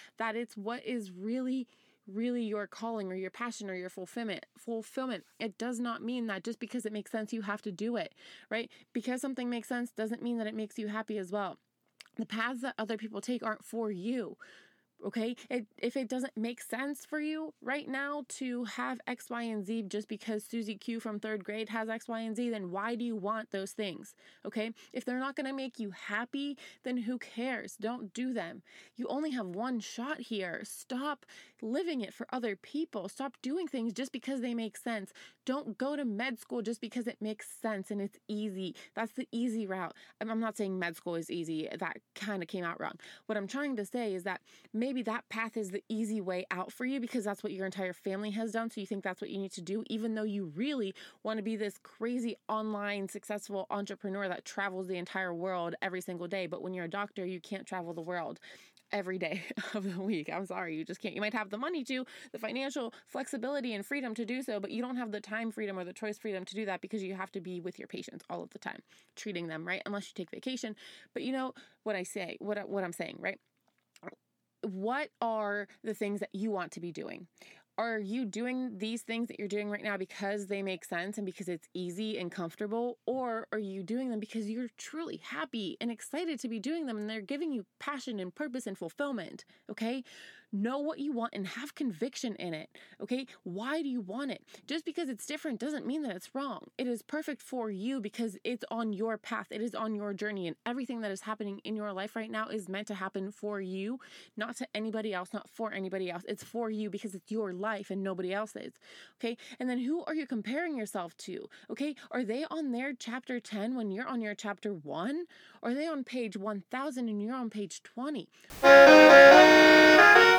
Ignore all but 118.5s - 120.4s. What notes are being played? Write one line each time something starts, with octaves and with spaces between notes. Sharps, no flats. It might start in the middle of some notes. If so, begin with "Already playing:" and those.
C#4 F4
C4 D#4
C#4 F4
D#4 F#4
F4 G#4
F#4 A#4